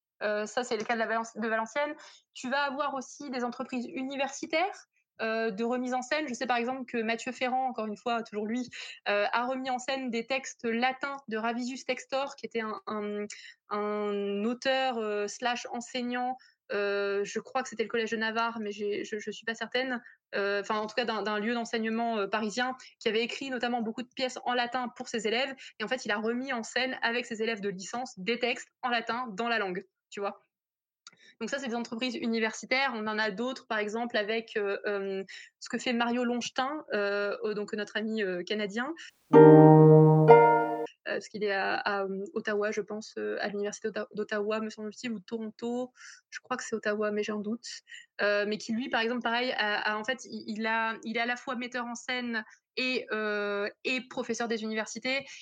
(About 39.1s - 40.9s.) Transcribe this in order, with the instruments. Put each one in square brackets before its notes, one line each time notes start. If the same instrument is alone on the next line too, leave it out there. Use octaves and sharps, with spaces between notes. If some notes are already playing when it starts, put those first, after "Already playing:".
[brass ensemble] D#3 [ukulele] D4 G4 A#4
[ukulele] A#4 D5 F5 A#5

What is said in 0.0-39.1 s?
Euh, ça, c'est le cas de, Valenciennes. Tu vas avoir aussi des entreprises universitaires euh, de remise en scène. Je sais par exemple que Mathieu Ferrand, encore une fois, toujours lui, euh, a remis en scène des textes latins de Ravisius Textor, qui était un, un, auteur slash enseignant. Je crois que c'était le collège de Navarre, mais je ne suis pas certaine. Enfin, en tout cas, d'un lieu d'enseignement parisien qui avait écrit notamment beaucoup de pièces en latin pour ses élèves. Et en fait, il a remis en scène avec ses élèves de licence des textes en latin dans la langue tu vois? Donc ça, c'est des entreprises universitaires. On en a d'autres, par exemple, avec euh, euh, ce que fait Mario Longstein, euh, donc notre ami canadien,